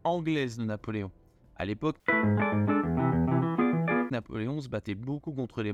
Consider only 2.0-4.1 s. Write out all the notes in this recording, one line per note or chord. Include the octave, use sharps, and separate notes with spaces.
A3 E4 B4
G#2
G#3 D4 A4 D5
G#2
G#3 D4 A4 D5
E2
C3 E3
E2
C3 E3
E3
B3 F4 G#4 D5
E3
B3 F4 G#4 D5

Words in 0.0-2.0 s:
anglaise de Napoléon. À l'époque,